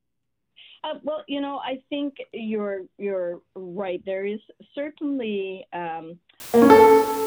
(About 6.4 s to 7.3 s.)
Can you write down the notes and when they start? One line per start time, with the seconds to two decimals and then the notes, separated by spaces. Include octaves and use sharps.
6.54 A#3
6.62 C#4
6.70 A4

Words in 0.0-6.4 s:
Uh, well, you know, I think you're you're right. There is certainly um,